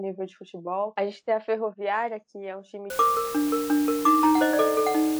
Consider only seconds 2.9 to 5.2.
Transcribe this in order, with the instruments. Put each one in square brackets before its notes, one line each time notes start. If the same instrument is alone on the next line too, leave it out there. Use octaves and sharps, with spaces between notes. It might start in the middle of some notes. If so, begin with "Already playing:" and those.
Already playing: [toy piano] C5
A#4 D6
A#4
D4
A#4
D4
A#4
D#4 D6
D#4 A#5
F#5
C5 D#5
D5
A4 D#5
A4
F#5
D#4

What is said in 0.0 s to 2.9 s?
nível de futebol. A gente tem a Ferroviária, que é um time